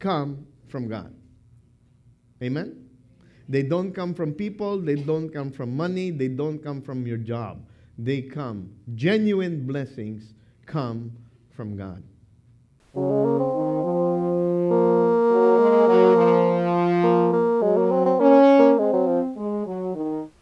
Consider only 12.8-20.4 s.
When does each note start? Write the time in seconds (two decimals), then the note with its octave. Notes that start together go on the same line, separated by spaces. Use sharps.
12.96 C#3 F#3
13.10 G#3
13.25 A#3
13.40 C4
13.54 D#3
13.84 F3
14.71 A#3
15.30 F#3
15.58 G#3
15.88 F#3
16.16 F3
17.04 A#3
17.33 A#3
17.62 F#3 G#3
17.77 A#3
17.91 C4
18.06 C4
18.20 A#3 C#4
18.59 A#3
18.79 G#3 C4
18.93 F#3
19.08 F3
19.37 G#3
19.66 F#3
19.95 D#3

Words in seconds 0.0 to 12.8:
come from God. Amen? They don't come from people, they don't come from money, they don't come from your job. They come, genuine blessings come from God.